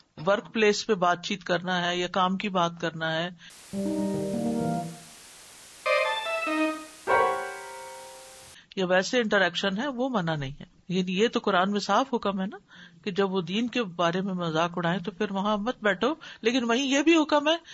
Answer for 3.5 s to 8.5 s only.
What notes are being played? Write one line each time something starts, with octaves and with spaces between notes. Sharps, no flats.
G3
D#4
G3
D#3
A#3
A#3
E3
C5 D5 D#5
A5
E5
D#4
G4 A#4 C5 C#5 F#5 B5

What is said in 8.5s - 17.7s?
یا ویسے انٹریکشن ہے، وہ منع نہیں ہے۔ یعنی یہ تو قرآن میں صاف حکم ہے نا کہ جب وہ دین کے بارے میں مذاق اڑائے تو پھر وہاں مت بیٹھو، لیکن وہیں یہ بھی حکم ہے